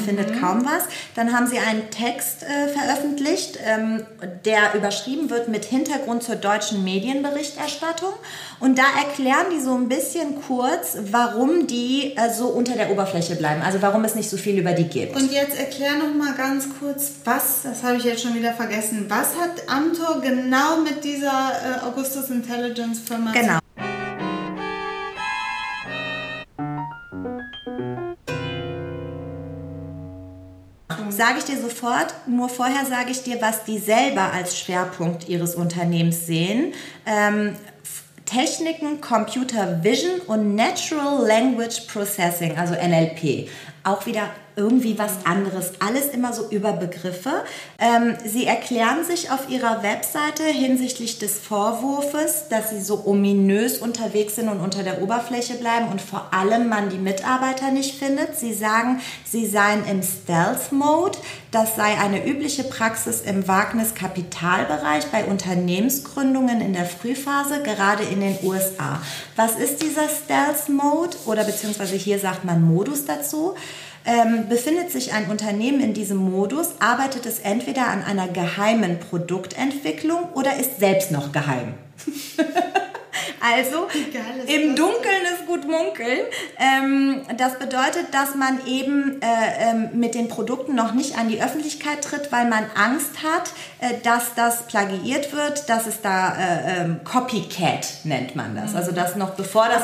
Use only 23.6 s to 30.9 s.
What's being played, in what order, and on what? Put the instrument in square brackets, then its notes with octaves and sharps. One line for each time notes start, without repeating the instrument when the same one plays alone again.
[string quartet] C3 G#3 F#4 G4 D6
D#3 F#3 G3 F4 G#4 B4
G4 A4 G#5 D6
G#5 A5 B5 C6 E6 G#6
F#2 C3 D#5 A#5 E6
[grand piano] D3
A#5
F6
F#2
B3
G#6
G7
B3
B2
F4
[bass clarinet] F#2 [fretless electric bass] B2 D3 [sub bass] D#3 [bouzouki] C4 F4 B4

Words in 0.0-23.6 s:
findet kaum was. Dann haben sie einen Text äh, veröffentlicht, ähm, der überschrieben wird mit Hintergrund zur deutschen Medienberichterstattung. Und da erklären die so ein bisschen kurz, warum die äh, so unter der Oberfläche bleiben, also warum es nicht so viel über die gibt. Und jetzt erklär noch mal ganz kurz, was, das habe ich jetzt schon wieder vergessen, was hat Amtor genau mit dieser äh, Augustus Intelligence Firma genau.